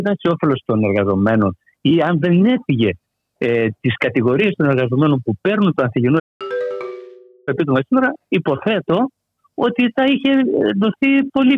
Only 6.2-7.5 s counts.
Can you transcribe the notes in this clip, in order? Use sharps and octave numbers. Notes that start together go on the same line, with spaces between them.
G4
B4
D5
G4
F#4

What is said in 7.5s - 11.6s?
επίδομα σήμερα, υποθέτω ότι θα είχε δοθεί πολύ